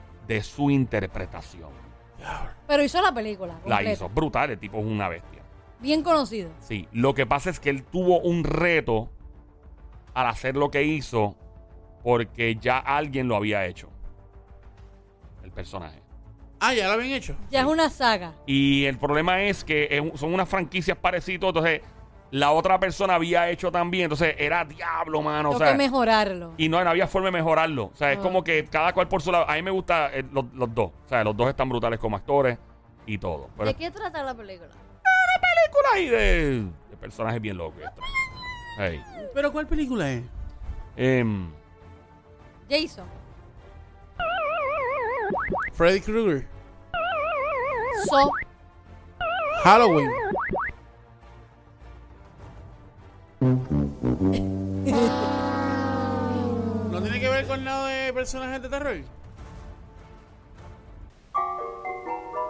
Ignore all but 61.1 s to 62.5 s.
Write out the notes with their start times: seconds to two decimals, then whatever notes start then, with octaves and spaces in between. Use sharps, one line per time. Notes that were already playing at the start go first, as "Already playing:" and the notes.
61.35 F#4 F5 G5 G#5 C#6 D6
61.59 G4 A#4 D5
61.85 F#4 G4 F#5
62.06 E4 B4 F#5 G#5 A#5
62.33 G#4 B4 D#5 B5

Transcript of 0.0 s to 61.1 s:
de su interpretación. Pero hizo la película. La hizo brutal, el tipo es una bestia. Bien conocido. Sí, lo que pasa es que él tuvo un reto al hacer lo que hizo porque ya alguien lo había hecho. El personaje. Ah, ya lo habían hecho. Ya es una saga. Y el problema es que es son unas franquicias parecidas, entonces la otra persona había hecho también. Entonces era diablo, mano. O Tengo sea, que mejorarlo. y no, no había forma de mejorarlo. O sea, es Ah. como que cada cual por su lado. A mí me gustan los, los dos. O sea, los dos están brutales como actores y todo. Pero ¿De qué trata la película? películas y de, de personajes bien locos. ¿Pero cuál película es? Em, Jason. Freddy Krueger. So. Halloween. ¿No tiene que ver con nada de personajes de terror?